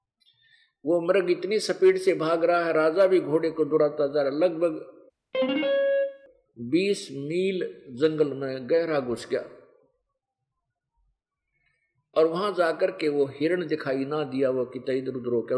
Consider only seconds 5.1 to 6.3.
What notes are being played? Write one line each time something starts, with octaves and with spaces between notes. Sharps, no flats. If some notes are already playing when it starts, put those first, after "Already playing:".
C5
C4
C#4
D#4
C#5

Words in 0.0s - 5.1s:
वो मृग इतनी स्पीड से भाग रहा है, राजा भी घोड़े को दौड़ाता जा रहा लगभग